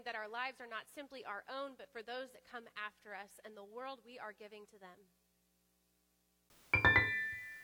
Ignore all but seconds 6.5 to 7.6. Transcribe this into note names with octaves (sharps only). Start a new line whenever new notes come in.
D7
A6
B6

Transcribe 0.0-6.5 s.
that our lives are not simply our own, but for those that come after us and the world we are giving to them.